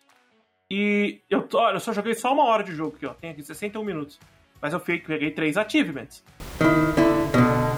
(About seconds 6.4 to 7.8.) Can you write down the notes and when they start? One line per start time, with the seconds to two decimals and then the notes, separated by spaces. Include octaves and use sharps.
6.61 D#3 E4
6.97 D3 E4
7.34 B2 D3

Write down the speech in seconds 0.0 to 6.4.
E eu, olha, eu só joguei só uma hora de jogo aqui, ó. Tem aqui 61 minutos. Mas eu peguei três achievements.